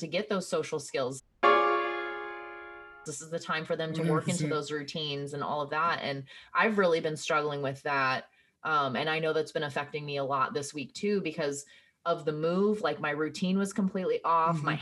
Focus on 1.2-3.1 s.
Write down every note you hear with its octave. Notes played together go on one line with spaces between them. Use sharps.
F4 G#4 C#5 D5 C#6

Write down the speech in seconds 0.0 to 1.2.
to get those social skills.